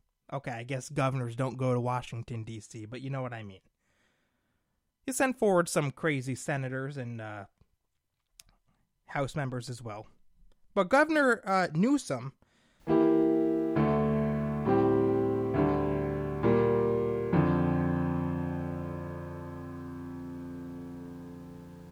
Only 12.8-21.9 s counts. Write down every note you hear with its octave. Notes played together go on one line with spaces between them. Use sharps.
E3 A#3 E4 G4
D2 D3 A3
A2 G3 C4 G4
D2 D3 G3
A#2 G3 A#3
F2 D3 F3 C4